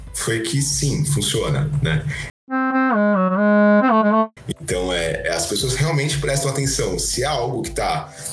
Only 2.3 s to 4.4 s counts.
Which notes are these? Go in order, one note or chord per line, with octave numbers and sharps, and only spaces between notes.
C4
C4
G#3
F#3
F#3
G#3
C4
A3
G#3
A3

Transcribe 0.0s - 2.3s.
Foi que sim, funciona, né?